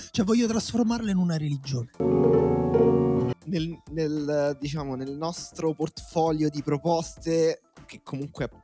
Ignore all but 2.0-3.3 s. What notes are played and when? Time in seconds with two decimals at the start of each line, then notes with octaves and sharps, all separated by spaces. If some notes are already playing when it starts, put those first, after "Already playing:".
Already playing: E2 C#3 F#3 A#3 A4 C#5
2.11 G#4
2.24 A#4
2.32 E2 A4
2.74 C#3 F#3 A#3 A#4
3.16 B2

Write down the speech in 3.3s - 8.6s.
nel, nel, diciamo, nel nostro portfolio di proposte, che comunque